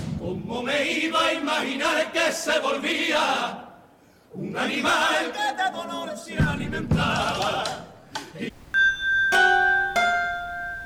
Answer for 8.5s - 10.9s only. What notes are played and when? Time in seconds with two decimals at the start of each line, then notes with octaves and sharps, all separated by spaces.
8.74 G6
9.32 F#4 F#5 G5
9.96 F5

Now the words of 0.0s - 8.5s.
¿cómo me iba a imaginar que se volvía un animal que de dolor se alimentaba y